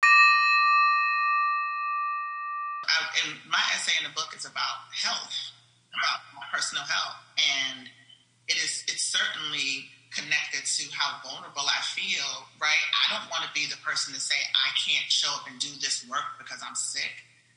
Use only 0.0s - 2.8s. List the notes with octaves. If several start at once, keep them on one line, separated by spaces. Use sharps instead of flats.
D6 A#6 D#7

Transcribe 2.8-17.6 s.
I, and my essay in the book is about health, about personal health. And it is, it's certainly connected to how vulnerable I feel, right? I don't want to be the person to say, I can't show up and do this work because I'm sick.